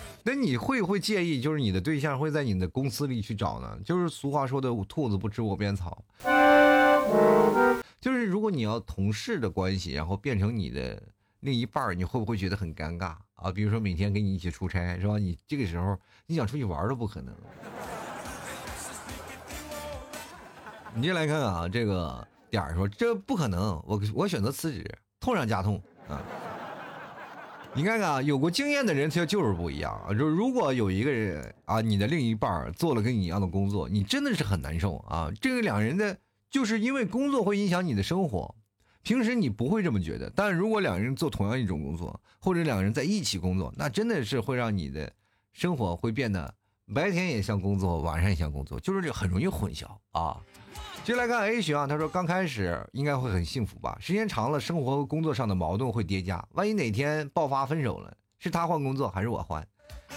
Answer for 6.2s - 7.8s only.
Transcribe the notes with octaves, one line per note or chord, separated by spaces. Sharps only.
C4 D4 C5 D5 F#5
D#3 F#3 G#3 A3
B3 G4 A#4